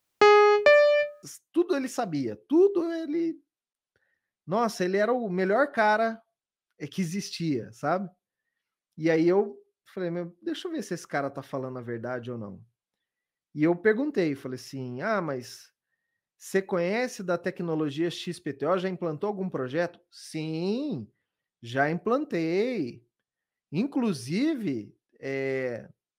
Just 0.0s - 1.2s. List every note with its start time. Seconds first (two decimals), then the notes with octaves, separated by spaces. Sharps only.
0.21 G#4
0.66 D5